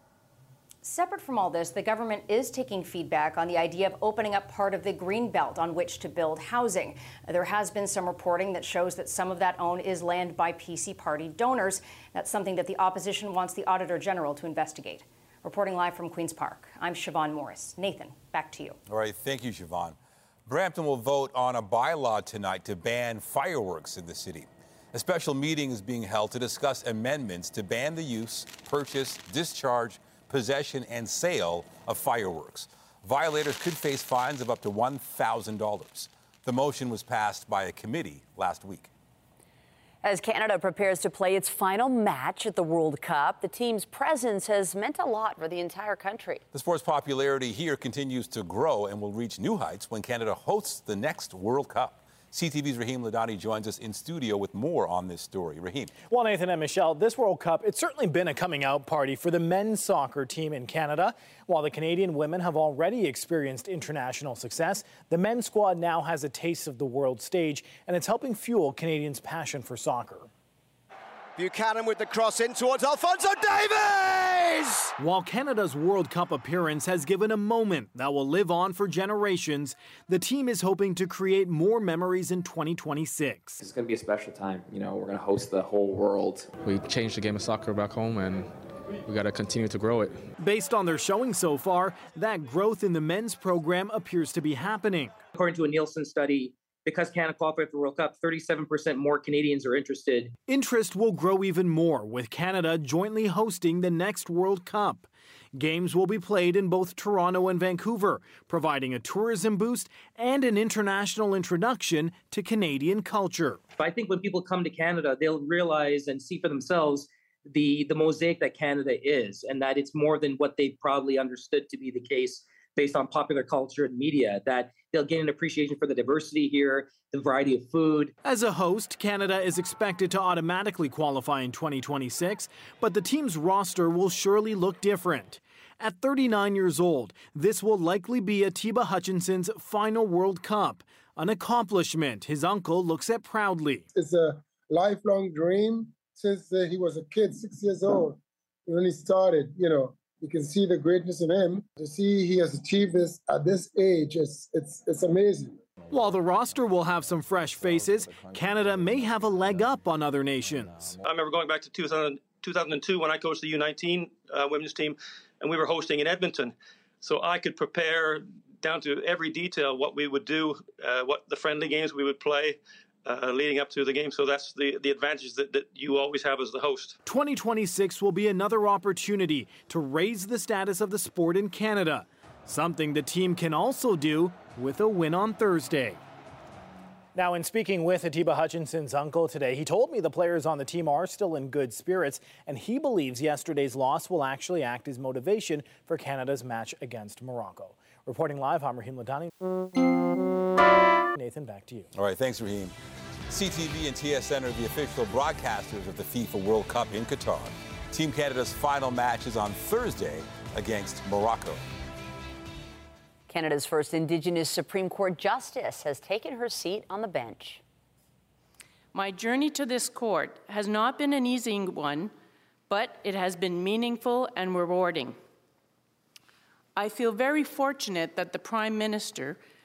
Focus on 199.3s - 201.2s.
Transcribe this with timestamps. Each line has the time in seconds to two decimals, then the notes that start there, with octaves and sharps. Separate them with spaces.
199.41 F#3
199.75 F3 C4 C7
200.16 F#3
200.58 E4 F4 D5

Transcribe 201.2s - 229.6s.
Nathan, back to you. All right, thanks, Raheem. CTV and TSN are the official broadcasters of the FIFA World Cup in Qatar. Team Canada's final match is on Thursday against Morocco. Canada's first Indigenous Supreme Court justice has taken her seat on the bench. My journey to this court has not been an easy one, but it has been meaningful and rewarding. I feel very fortunate that the Prime Minister,